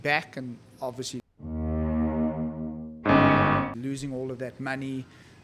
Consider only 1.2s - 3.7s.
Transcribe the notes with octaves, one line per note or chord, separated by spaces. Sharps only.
D#2
G1 G#2 C#4